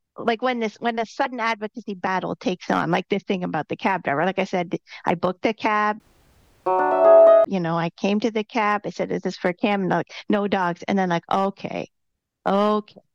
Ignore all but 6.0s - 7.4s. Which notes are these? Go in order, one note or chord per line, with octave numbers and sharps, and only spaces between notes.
F#3
D4
E5
G#4
D#5